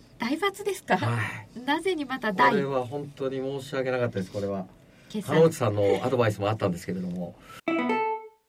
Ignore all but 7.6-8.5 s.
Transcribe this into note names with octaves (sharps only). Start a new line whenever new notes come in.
E4
B3
A4